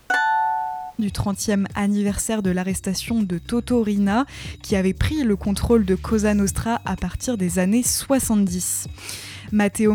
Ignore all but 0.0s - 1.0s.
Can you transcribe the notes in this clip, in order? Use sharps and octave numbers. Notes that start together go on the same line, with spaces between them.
F#5 A5